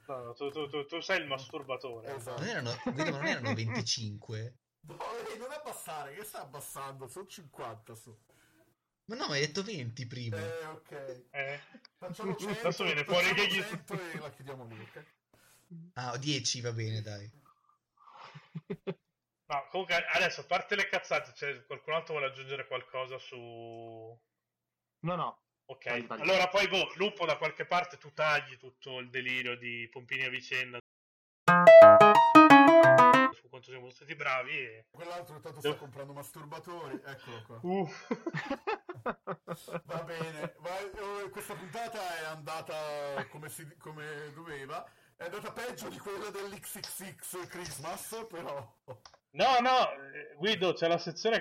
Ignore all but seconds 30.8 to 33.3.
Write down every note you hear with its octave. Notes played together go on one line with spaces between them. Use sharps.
F3
E5
G#2
G#3
A#5
D#4
C#4
E4
C3
B3
C4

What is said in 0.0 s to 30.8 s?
No, tu, tu- tu- tu sei il masturbatore. Esatto. Non erano, ma non erano 25? No, ehi, non abbassare, che sta abbassando? Sono 50 su. Ma no, hai detto 20 prima. Eh, ok. Eh. Facciamo 100, Adesso viene fuori facciamo che gli- 100 e la chiudiamo lì, ok? Ah, 10 va bene, dai. No, comunque adesso, a parte le cazzate, c'è qualcun altro vuole aggiungere qualcosa su... No, no. Ok, allora poi boh, Lupo da qualche parte tu tagli tutto il delirio di Pompini a vicenda